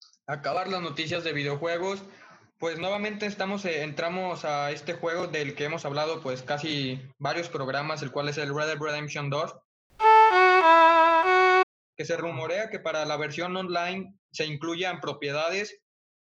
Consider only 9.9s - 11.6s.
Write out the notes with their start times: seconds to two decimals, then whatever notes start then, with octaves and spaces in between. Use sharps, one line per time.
10.01 A4
10.33 F#4
10.63 E4
11.25 F#4